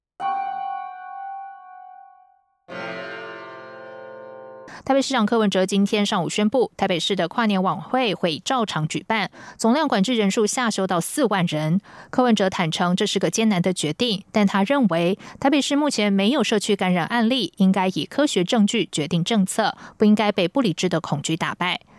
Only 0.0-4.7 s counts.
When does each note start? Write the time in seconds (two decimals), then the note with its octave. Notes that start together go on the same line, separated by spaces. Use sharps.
0.20 F#5 G5 C#6
2.68 A2 C3 F3